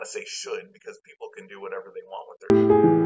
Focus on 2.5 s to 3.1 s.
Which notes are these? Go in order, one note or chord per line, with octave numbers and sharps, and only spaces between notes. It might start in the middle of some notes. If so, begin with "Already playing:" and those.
Already playing: A2 G4
G#4
E3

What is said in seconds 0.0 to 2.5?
to say should because people can do whatever they want with their